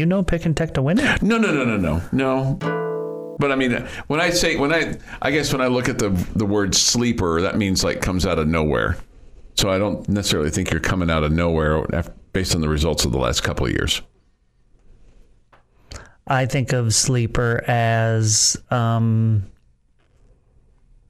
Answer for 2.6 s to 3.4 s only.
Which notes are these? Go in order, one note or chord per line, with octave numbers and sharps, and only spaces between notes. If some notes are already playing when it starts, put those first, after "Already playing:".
E3 A3 D4 F4 B4